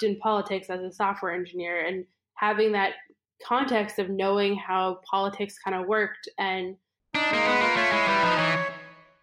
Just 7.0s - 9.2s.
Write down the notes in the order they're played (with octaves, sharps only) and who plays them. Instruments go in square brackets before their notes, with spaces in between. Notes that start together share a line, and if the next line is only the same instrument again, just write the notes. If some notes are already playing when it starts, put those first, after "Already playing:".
[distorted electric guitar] D4 [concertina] D#4
[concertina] G#3 [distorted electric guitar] A#3
[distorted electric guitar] B3 [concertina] B4
[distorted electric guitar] A#3 [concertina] F4
[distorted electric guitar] A3 [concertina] C#5
[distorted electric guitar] G#3 [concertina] E4
[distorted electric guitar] G3 [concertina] B4
[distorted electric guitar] F3 [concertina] D#4
[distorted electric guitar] E3 [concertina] C#5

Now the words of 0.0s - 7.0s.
in politics as a software engineer and having that context of knowing how politics kind of worked and